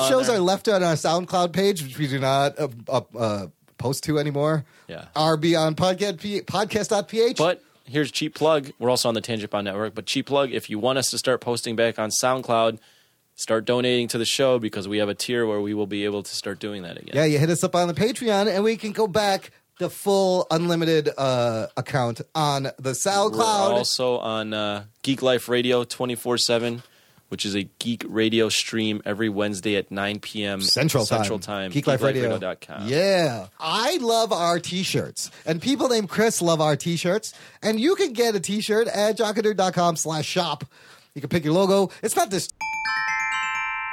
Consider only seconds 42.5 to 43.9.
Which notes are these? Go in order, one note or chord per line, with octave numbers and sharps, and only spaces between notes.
A5 D7
D7
C6 E6 G6 A6
A#6
A5 C7
D7
C6 E6 G6 F7
E7
A#5 D7